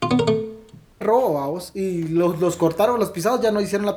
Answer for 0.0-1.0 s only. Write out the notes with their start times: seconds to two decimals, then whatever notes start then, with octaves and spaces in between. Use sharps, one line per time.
0.02 F4
0.11 B3
0.19 A#4
0.28 A3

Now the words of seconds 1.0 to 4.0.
robo, vamos. Y los, los cortaron los pisados, ya no hicieron la